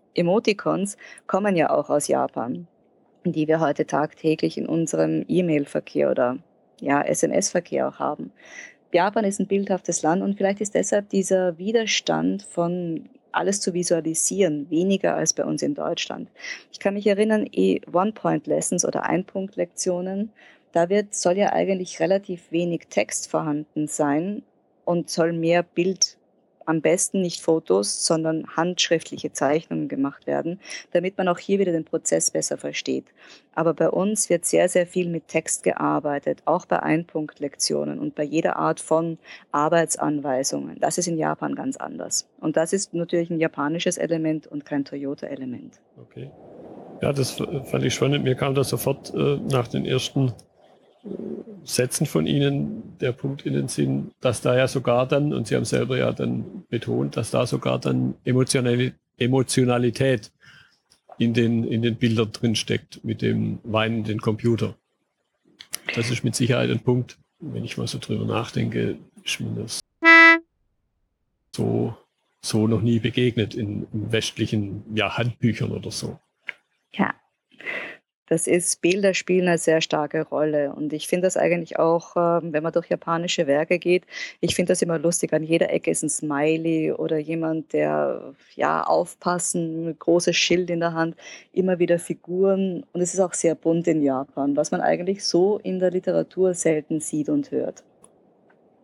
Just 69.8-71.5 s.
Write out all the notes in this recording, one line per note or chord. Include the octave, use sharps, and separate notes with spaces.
E4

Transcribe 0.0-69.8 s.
Emoticons kommen ja auch aus Japan, die wir heute tagtäglich in unserem E-Mail-Verkehr oder ja, SMS-Verkehr auch haben. Japan ist ein bildhaftes Land und vielleicht ist deshalb dieser Widerstand von alles zu visualisieren, weniger als bei uns in Deutschland. Ich kann mich erinnern, eh One-Point-Lessons oder Ein-Punkt-Lektionen, da wird, soll ja eigentlich relativ wenig Text vorhanden sein und soll mehr Bild am besten nicht Fotos, sondern handschriftliche Zeichnungen gemacht werden, damit man auch hier wieder den Prozess besser versteht. Aber bei uns wird sehr, sehr viel mit Text gearbeitet, auch bei Einpunktlektionen und bei jeder Art von Arbeitsanweisungen. Das ist in Japan ganz anders. Und das ist natürlich ein japanisches Element und kein Toyota-Element. Okay. Ja, das fand ich spannend. Mir kam das sofort äh, nach den ersten Sätzen von Ihnen der Punkt in den Sinn, dass da ja sogar dann, und Sie haben selber ja dann betont, dass da sogar dann Emotionalität in den, in den Bildern drin steckt mit dem weinenden Computer. Das ist mit Sicherheit ein Punkt, wenn ich mal so drüber nachdenke, ist mir das